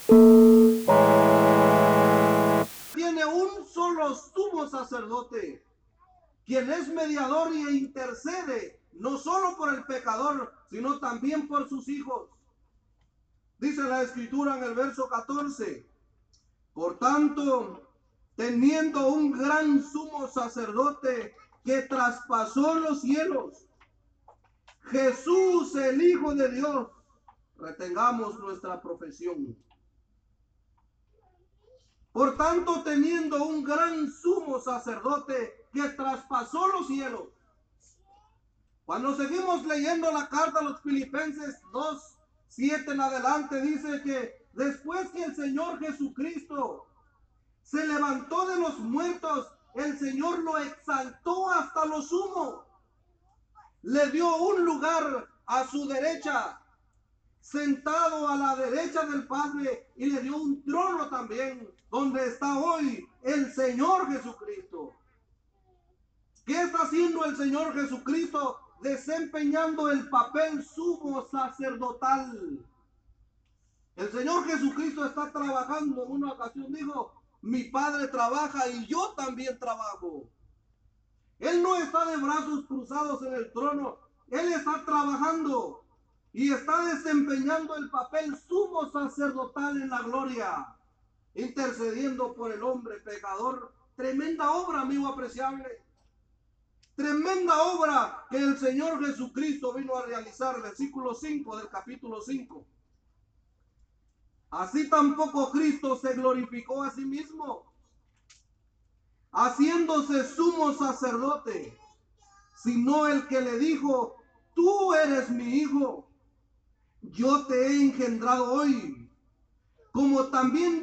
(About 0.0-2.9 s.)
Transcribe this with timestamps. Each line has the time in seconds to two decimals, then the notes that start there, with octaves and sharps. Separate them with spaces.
0.09 A#3 A4
0.88 A2 E3 G#3 C#5 A#5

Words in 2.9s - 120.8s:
tiene un solo sumo sacerdote, quien es mediador e intercede no solo por el pecador, sino también por sus hijos. Dice la escritura en el verso 14, por tanto, teniendo un gran sumo sacerdote que traspasó los cielos, Jesús el Hijo de Dios, retengamos nuestra profesión. Por tanto, teniendo un gran sumo sacerdote que traspasó los cielos, cuando seguimos leyendo la carta a los Filipenses 2, 7 en adelante, dice que después que el Señor Jesucristo se levantó de los muertos, el Señor lo exaltó hasta lo sumo. Le dio un lugar a su derecha, sentado a la derecha del Padre, y le dio un trono también, donde está hoy el Señor Jesucristo. ¿Qué está haciendo el Señor Jesucristo? desempeñando el papel sumo sacerdotal. El Señor Jesucristo está trabajando. En una ocasión dijo, mi Padre trabaja y yo también trabajo. Él no está de brazos cruzados en el trono. Él está trabajando y está desempeñando el papel sumo sacerdotal en la gloria, intercediendo por el hombre pecador. Tremenda obra, amigo apreciable. Tremenda obra que el Señor Jesucristo vino a realizar, versículo 5 del capítulo 5. Así tampoco Cristo se glorificó a sí mismo, haciéndose sumo sacerdote, sino el que le dijo, tú eres mi hijo, yo te he engendrado hoy. Como también